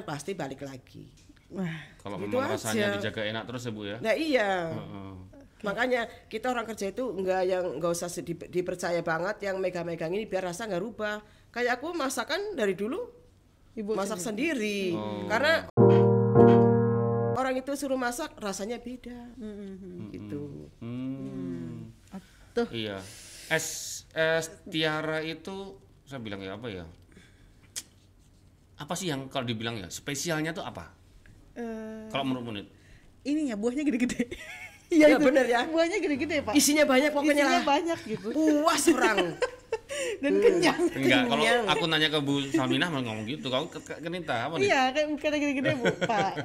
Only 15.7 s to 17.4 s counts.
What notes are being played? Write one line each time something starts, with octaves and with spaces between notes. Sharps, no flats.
A#2 G3 A#3
A#2 G3 A#3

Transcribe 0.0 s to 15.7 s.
pasti balik lagi. Wah, Kalau Gitu memang rasanya aja. dijaga enak terus ya bu ya. Nah iya. Heeh. Makanya kita orang kerja itu nggak yang nggak usah di- dipercaya banget yang megang-megang ini biar rasa nggak rubah. Kayak aku masakan dari dulu Ibu masak sendiri. Karena